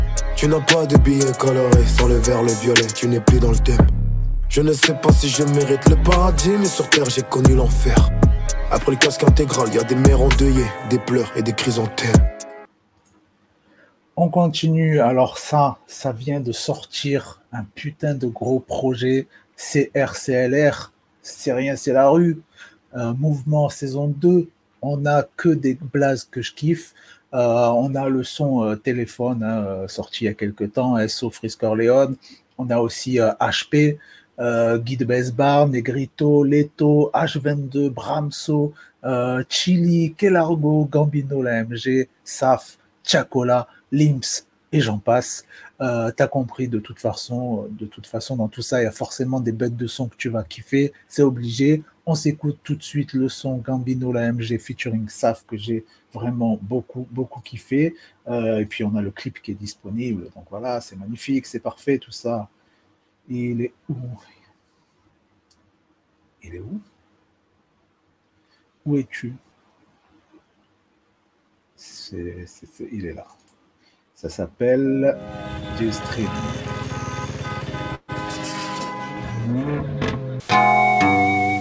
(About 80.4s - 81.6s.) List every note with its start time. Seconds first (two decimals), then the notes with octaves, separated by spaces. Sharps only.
80.49 B2 G#3 F4 F#5
81.01 G2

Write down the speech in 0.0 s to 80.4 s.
Tu n'as pas de billets colorés, sans le vert, le violet, tu n'es plus dans le thème. Je ne sais pas si je mérite le paradis, mais sur terre j'ai connu l'enfer. Après le casque intégral, y a des mères endeuillées, des pleurs et des chrysanthèmes. On continue. Alors ça, ça vient de sortir un putain de gros projet CRCLR. C'est rien, c'est la rue. Euh, mouvement saison 2. On a que des blazes que je kiffe. Euh, on a le son euh, téléphone hein, sorti il y a quelques temps, SO Frisk Orléans. On a aussi HP, euh, Guy de Besbar, Negrito, Leto, H22, Bramso, Chili, Kelargo, Gambino, la MG, Saf, Chacola, Limps et j'en passe. Euh, T'as compris de toute façon, de toute façon dans tout ça, il y a forcément des bêtes de son que tu vas kiffer, c'est obligé. On s'écoute tout de suite le son Gambino la MG featuring Saf que j'ai vraiment beaucoup beaucoup kiffé. Euh, et puis on a le clip qui est disponible, donc voilà, c'est magnifique, c'est parfait tout ça. Il est où? Il est où? Où es-tu? C'est- Il est là. Ça s'appelle du street.